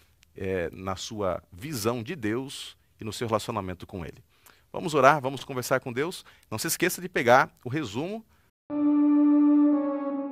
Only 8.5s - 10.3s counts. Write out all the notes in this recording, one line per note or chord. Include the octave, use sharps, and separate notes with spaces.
D4
C#4